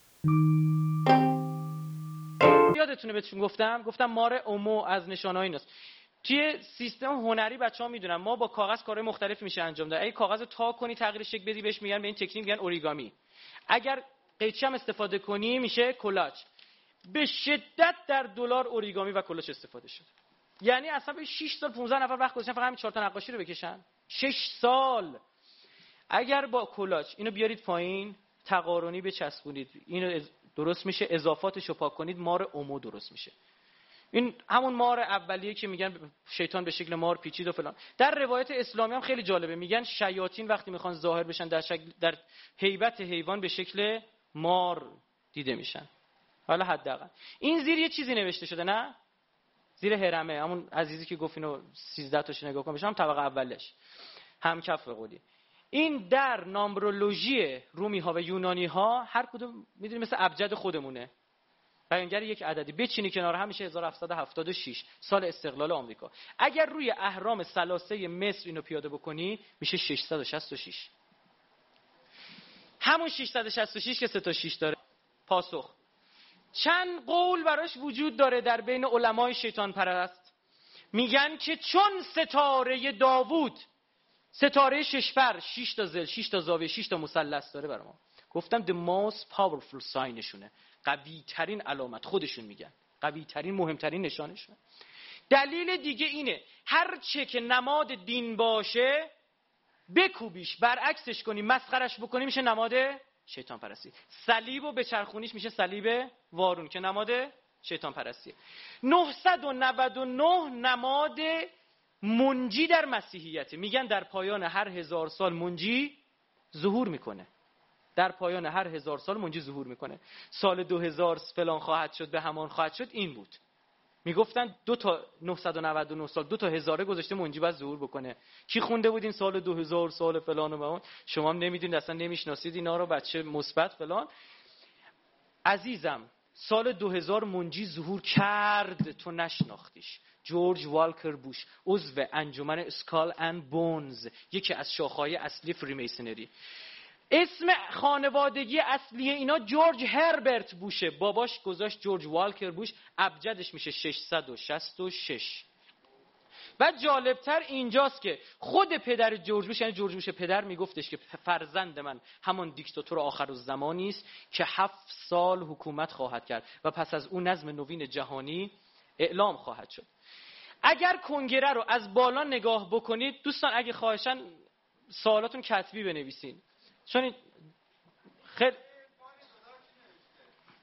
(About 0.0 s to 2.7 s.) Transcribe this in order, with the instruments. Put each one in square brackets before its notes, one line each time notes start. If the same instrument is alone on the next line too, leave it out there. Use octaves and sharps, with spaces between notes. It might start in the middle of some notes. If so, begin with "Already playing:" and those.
[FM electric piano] D#3 D6
[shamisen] C4 G4
[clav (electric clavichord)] F3 A4 C5 [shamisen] G#3 D4 F5